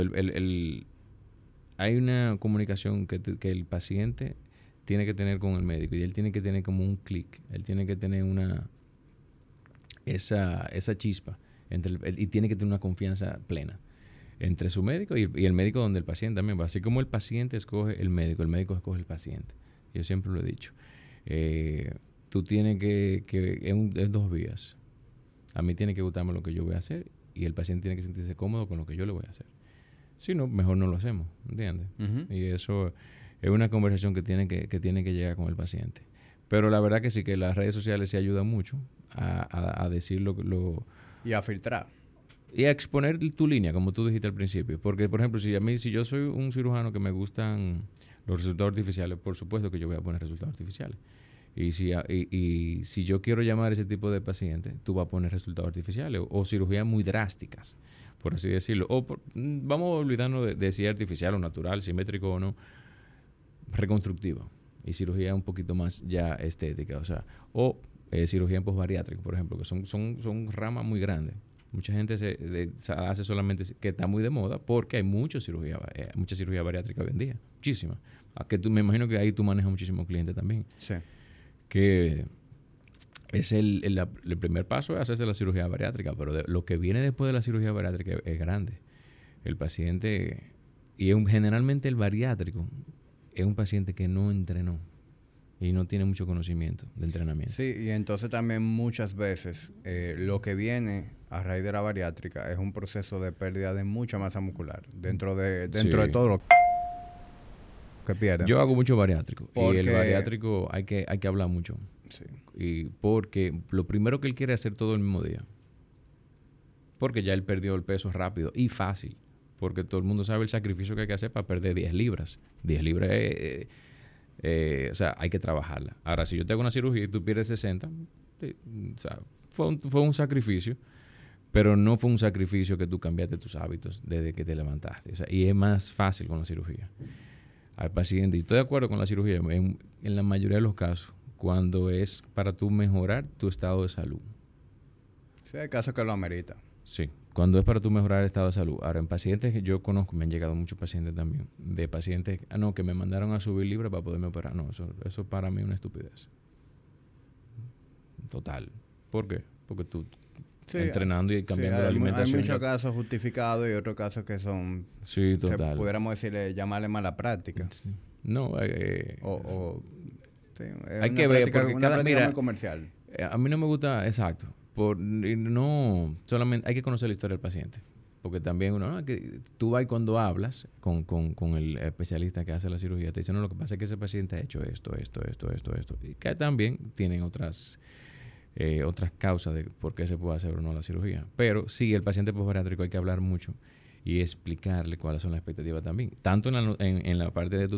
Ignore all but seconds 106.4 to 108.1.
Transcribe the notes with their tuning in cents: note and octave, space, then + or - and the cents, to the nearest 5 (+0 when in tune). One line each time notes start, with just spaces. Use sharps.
F5 +20